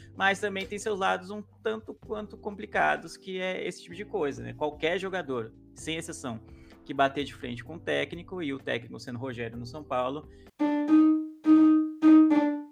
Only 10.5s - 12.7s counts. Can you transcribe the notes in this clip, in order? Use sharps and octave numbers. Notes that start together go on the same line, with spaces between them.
D4
D#4
D#4
D#4
D4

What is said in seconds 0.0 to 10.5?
mas também tem seus lados um tanto quanto complicados, que é esse tipo de coisa, né? Qualquer jogador, sem exceção, que bater de frente com o técnico, e o técnico sendo Rogério no São Paulo,